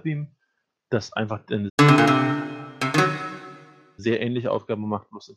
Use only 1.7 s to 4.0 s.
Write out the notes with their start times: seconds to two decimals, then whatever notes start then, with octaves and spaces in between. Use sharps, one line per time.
1.79 D3
1.88 C3
1.98 A#2
2.07 C3
2.81 C3
2.94 D#3
2.98 F#3